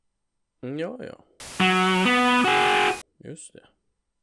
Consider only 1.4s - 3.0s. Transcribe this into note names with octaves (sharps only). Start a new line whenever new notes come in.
F#3
B3
F#4 G#4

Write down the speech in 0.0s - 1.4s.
Mm, ja, ja,